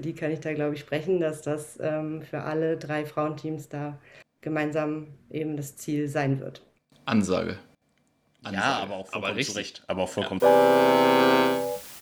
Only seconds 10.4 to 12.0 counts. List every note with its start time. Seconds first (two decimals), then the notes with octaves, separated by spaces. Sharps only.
10.42 E2 C3 B4 D5 G#5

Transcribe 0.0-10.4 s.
die kann ich da, glaube ich, sprechen, dass das ähm, für alle drei Frauenteams da gemeinsam eben das Ziel sein wird. Ansage. Ansage. Ja, aber auch vollkommen aber zu Recht. Aber auch vollkommen